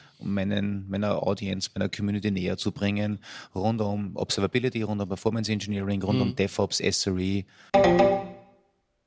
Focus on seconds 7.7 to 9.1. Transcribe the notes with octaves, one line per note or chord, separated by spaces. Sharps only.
G3
F3
G3